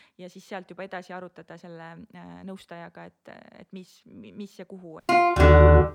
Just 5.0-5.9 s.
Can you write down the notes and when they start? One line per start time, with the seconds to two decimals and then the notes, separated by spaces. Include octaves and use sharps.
5.09 F4
5.36 D#2 D3 G3 F#4